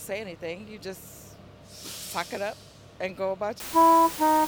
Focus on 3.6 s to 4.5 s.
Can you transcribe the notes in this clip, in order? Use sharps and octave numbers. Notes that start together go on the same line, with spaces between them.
E4
D#4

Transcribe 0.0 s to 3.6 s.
to say anything. You just suck it up and go about